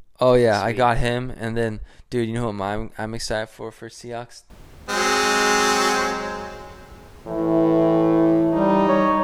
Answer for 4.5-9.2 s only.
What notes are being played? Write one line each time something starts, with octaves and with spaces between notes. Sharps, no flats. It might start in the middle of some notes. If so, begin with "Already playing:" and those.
F#3 G#3 C4
A2 E3
G3 D#4
C#5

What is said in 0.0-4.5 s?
Oh yeah, I got him, and then dude, you know who I'm I'm excited for for Seahawks?